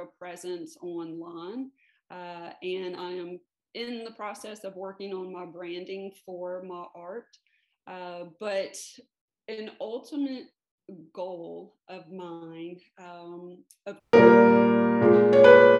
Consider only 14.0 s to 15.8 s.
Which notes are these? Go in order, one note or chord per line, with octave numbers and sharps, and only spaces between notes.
A#2 G3 A#3 A#4
A#2 G#3
C#5
B4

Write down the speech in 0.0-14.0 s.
presence online. Uh, and I am in the process of working on my branding for my art. Uh, but an ultimate goal of mine, um, of